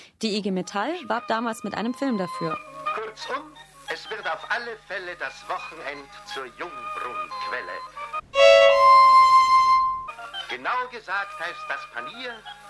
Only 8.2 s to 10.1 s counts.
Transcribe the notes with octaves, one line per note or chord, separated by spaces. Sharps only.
C#5 E5
C6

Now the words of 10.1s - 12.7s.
Genau gesagt heißt das Panier.